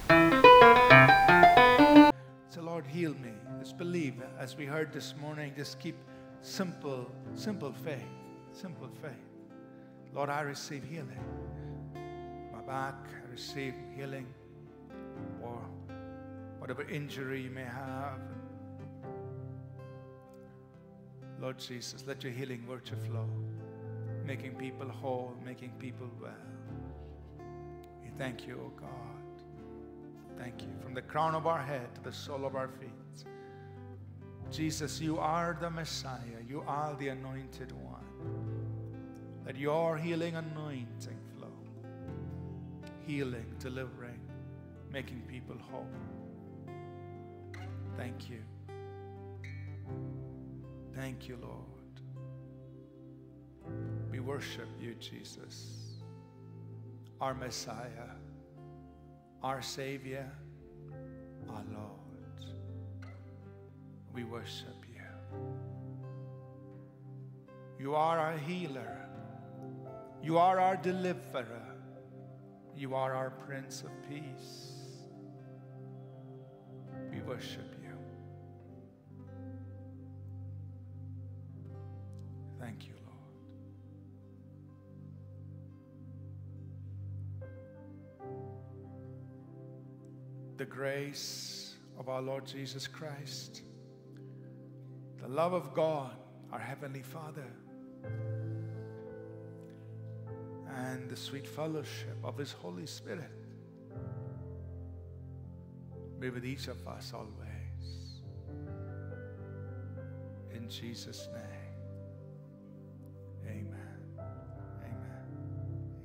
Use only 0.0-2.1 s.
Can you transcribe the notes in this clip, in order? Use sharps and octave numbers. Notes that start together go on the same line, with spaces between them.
E3
C4
B4
A#3
B3
C3
G5
F3
F5
B3
D4
D4